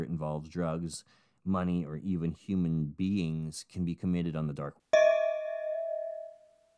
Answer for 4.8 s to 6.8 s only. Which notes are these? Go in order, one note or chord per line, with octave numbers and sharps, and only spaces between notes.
D#5 E5